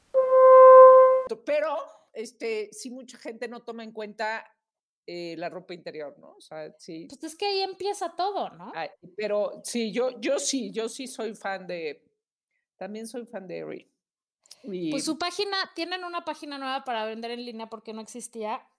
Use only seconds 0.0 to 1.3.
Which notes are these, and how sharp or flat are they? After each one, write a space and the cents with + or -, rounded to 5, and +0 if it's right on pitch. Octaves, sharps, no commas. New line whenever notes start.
C5 -15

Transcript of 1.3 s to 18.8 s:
Pero, este, sí mucha gente no toma en cuenta eh, la ropa interior, ¿no? O sea, sí. Pues es que ahí empieza todo, ¿no? Ay, pero sí, yo, yo sí, yo sí soy fan de, también soy fan de Eri. Y- Pues su página, tienen una página nueva para vender en línea porque no existía,